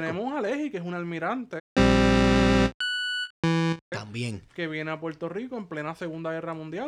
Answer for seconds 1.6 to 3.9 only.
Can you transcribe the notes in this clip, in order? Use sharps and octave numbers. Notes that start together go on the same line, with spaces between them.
A#1 G3 C4
F#6
E3